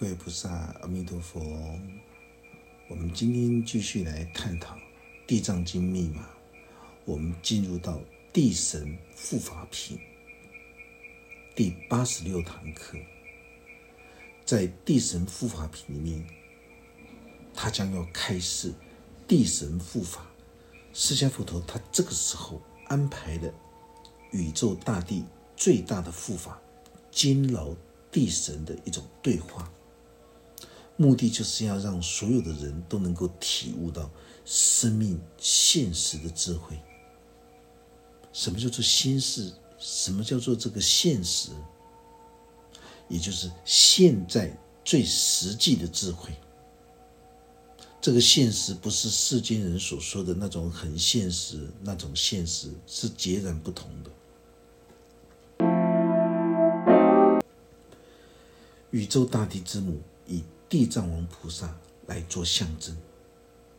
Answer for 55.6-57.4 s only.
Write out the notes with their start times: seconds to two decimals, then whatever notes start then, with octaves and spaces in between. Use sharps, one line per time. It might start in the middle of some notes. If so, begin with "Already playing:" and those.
Already playing: F3 A3 C4 E4 F4
56.86 F#3 A3 C4 D#4 F4
57.09 G4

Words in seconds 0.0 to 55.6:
各位菩萨，阿弥陀佛。我们今天继续来探讨《地藏经》密码。我们进入到地神护法品第八十六堂课。在地神护法品里面，他将要开示地神护法。释迦佛陀他这个时候安排的宇宙大地最大的护法金牢地神的一种对话。目的就是要让所有的人都能够体悟到生命现实的智慧。什么叫做心事？什么叫做这个现实？也就是现在最实际的智慧。这个现实不是世间人所说的那种很现实，那种现实是截然不同的。